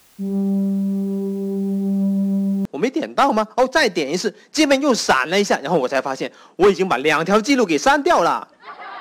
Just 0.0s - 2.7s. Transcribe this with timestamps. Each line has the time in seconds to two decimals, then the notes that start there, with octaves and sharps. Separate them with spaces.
0.18 G3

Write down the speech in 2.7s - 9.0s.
我没点到吗？哦，再点一次，界面又闪了一下，然后我才发现我已经把两条记录给删掉了。